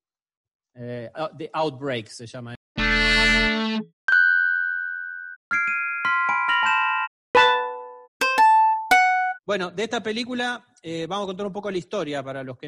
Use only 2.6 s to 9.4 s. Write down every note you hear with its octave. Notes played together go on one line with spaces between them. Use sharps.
E1 A3 D4
F#6 G6
F6 G#6 C7 D7
D#7
C6 F6 B6
G#5 B5 D7
B5 F6 A#6 F7 F#7
A5 B5 C6 G6 E7
B4 A5
C5
A5
F#5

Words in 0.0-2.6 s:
Eh, The Outbreak se llama.